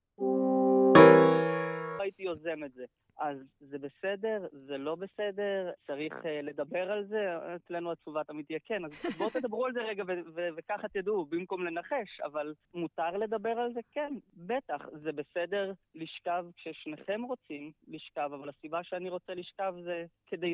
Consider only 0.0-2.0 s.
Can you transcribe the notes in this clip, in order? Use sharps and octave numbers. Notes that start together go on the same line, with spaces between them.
G3 C4 G4
E3 A#4 C#5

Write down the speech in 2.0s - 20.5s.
הייתי יוזם את זה. אז זה בסדר, זה לא בסדר, צריך uh, לדבר על זה, אצלנו התשובה תמיד תהיה כן, אז בואו תדברו על זה רגע וככה תדעו, במקום לנחש, אבל מותר לדבר על זה? כן, בטח, זה בסדר לשכב כששניכם רוצים לשכב, אבל הסיבה שאני רוצה לשכב זה כדי